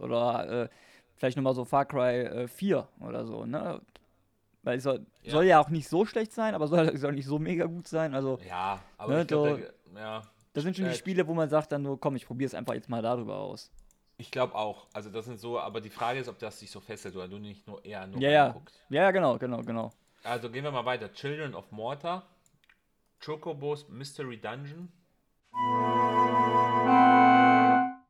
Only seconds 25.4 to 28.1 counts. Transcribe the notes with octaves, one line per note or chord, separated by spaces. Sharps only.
A#2 A3 B3 B5
C4 F#5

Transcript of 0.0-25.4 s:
Oder äh, vielleicht nochmal so Far Cry äh, 4 oder so, ne? Weil es soll Ja. soll ja auch nicht so schlecht sein, aber soll, soll nicht so mega gut sein. Also, Ja, aber Ne, ich glaube, so- ja, das sind schon die Spiele, wo man sagt dann nur, komm, ich probiere es einfach jetzt mal darüber aus. ich glaube auch. Also das sind so, aber die Frage ist, ob das sich so festhält oder du nicht nur eher nur Ja, reinguckst. Ja, ja, genau, genau, genau. Also gehen wir mal weiter. Children of Mortar, Chocobos Mystery Dungeon,